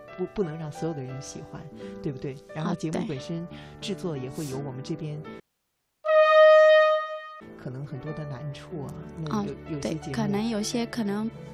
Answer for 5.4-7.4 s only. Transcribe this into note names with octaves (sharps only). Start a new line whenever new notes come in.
D#5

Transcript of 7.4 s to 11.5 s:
可能很多的难处啊。有对，可能有些可能